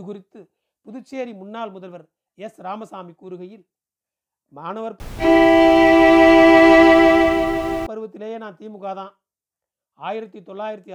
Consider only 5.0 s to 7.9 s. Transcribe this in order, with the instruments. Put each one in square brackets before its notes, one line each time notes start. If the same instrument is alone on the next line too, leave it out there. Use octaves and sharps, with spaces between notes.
[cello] E4 G4